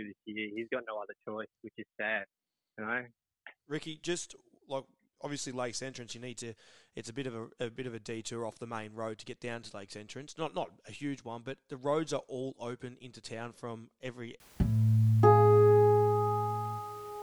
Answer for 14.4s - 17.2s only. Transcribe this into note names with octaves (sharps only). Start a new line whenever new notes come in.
A2
G#4